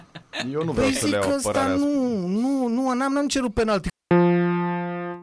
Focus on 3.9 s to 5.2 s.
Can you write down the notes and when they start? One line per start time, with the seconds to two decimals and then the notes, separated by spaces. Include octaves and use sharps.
4.11 F3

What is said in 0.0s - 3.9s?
Eu nu vreau Păi să le zic că iau ăsta apărarea asta. nu, nu, nu, n-am, n-am cerut penalti.